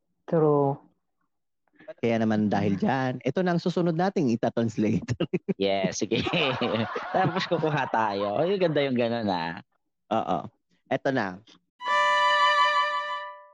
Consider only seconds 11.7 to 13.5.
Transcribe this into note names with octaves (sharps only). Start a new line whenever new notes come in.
D5 B5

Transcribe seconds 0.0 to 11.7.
True. Kaya naman dahil diyan, ito na ang susunod nating ita-translate. Yes, sige. Tapos kukuha tayo. Ay, ganda yung gano'n ah. Oo. Ito na.